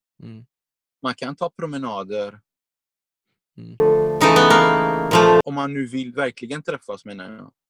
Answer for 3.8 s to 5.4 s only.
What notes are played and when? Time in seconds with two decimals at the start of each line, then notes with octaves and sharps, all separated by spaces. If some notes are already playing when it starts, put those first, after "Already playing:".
Already playing: D3 F3 A3
4.21 C#3 E3 A3 D#4
4.36 B3
4.50 A#3
5.11 A#2 F3 A3